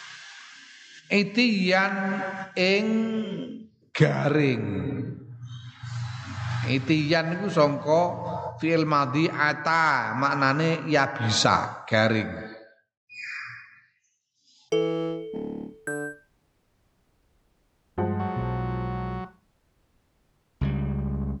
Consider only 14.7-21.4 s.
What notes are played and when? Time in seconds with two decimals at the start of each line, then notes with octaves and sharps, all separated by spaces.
14.72 E3 A4
15.33 D1
15.87 D3 G6
17.98 G2 F3 G#3 F#5
18.20 F#3
18.36 B1 B2
20.61 C#2 C#3 G3